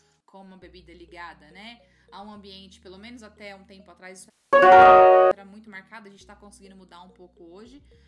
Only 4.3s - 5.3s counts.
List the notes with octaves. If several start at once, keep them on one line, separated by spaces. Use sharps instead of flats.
C#5
F#4
A#4
D#5